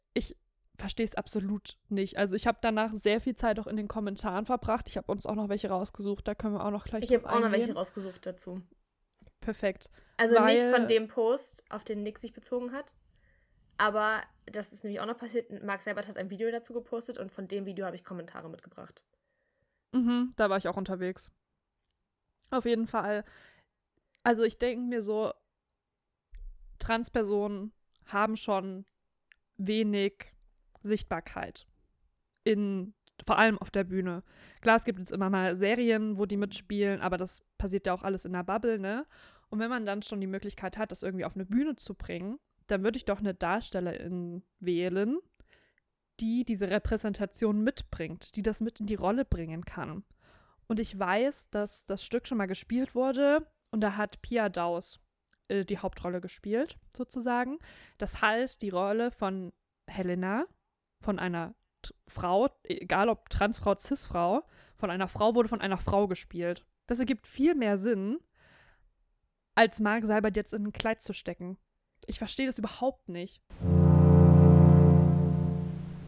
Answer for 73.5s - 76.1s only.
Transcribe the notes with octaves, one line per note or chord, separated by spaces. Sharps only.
F2 D3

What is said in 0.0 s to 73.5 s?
ich verstehe es absolut nicht. Also ich habe danach sehr viel Zeit auch in den Kommentaren verbracht. Ich habe uns auch noch welche rausgesucht. Da können wir auch noch gleich Ich habe auch noch welche rausgesucht dazu. Perfekt. Also Weil- nicht von dem Post, auf den Nick sich bezogen hat. Aber das ist nämlich auch noch passiert. Mark Seibert hat ein Video dazu gepostet und von dem Video habe ich Kommentare mitgebracht. Mhm, da war ich auch unterwegs. Auf jeden Fall. Also ich denke mir so, Transpersonen haben schon wenig Sichtbarkeit. In, vor allem auf der Bühne. Klar, es gibt jetzt immer mal Serien, wo die mitspielen, aber das passiert ja auch alles in der Bubble, ne? Und wenn man dann schon die Möglichkeit hat, das irgendwie auf eine Bühne zu bringen, dann würde ich doch eine Darstellerin wählen, die diese Repräsentation mitbringt, die das mit in die Rolle bringen kann. Und ich weiß, dass das Stück schon mal gespielt wurde und da hat Pia Daus äh, die Hauptrolle gespielt, sozusagen. Das heißt, die Rolle von Helena, von einer T Frau, egal ob Transfrau, Cisfrau, von einer Frau wurde von einer Frau gespielt. Das ergibt viel mehr Sinn, als Mark Seibert jetzt in ein Kleid zu stecken. Ich verstehe das überhaupt nicht.